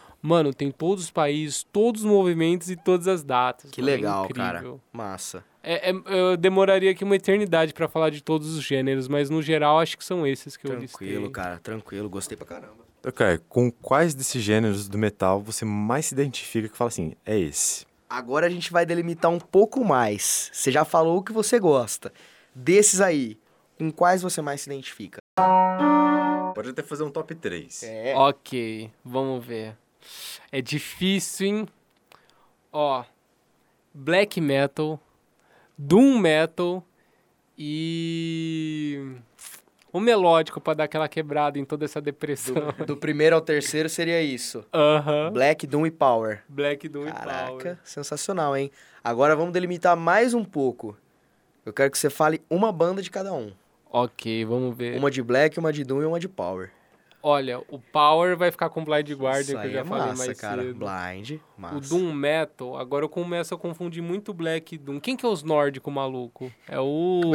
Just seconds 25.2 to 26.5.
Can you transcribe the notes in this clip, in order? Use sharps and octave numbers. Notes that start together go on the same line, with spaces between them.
F#3
D4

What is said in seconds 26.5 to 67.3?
Pode até fazer um top 3. É. Ok, vamos ver. É difícil, hein? Ó, black metal, doom metal e o melódico pra dar aquela quebrada em toda essa depressão. Do, do primeiro ao terceiro seria isso. Aham. Black, Doom e Power. Black doom e Caraca, power. sensacional, hein? Agora vamos delimitar mais um pouco. Eu quero que você fale uma banda de cada um. Ok, vamos ver. Uma de Black, uma de Doom e uma de Power. Olha, o Power vai ficar com Blind Guardian, que eu já é falei massa, mais cara. cedo. Blind, massa. O Doom Metal, agora eu começo a confundir muito Black e Doom. Quem que é os nórdicos maluco? É o...